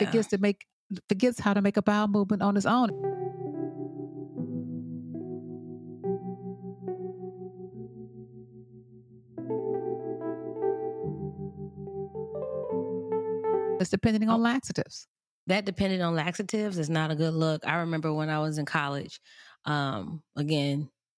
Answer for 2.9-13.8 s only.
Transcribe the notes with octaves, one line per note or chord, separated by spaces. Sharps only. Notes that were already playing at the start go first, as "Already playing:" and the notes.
Already playing: C2 C3 E3 G4
G4
F#4
D4
E4
A2 E3 B3
E4
F#4
C2 B2 F#3 G4
F#4
C2 B2 A3
B2 A3 C4 E4
A4
G4
G4
F#4
E4
E4
A4
G4
E2 D3 G3
G4
A4
D5
C5
B4
A2 F#3 C4 A4
A4
A4
G4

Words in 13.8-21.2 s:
It's depending on oh. laxatives. That dependent on laxatives is not a good look. I remember when I was in college. Um, again,